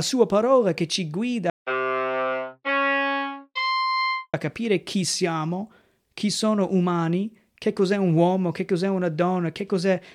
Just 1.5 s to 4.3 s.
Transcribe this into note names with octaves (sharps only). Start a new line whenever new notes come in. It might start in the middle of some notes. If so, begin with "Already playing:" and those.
C3
C#4
C6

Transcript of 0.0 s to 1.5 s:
sua parola che ci guida